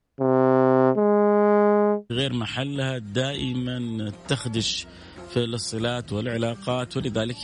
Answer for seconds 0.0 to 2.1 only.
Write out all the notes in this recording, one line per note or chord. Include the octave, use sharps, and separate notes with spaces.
C3
G#3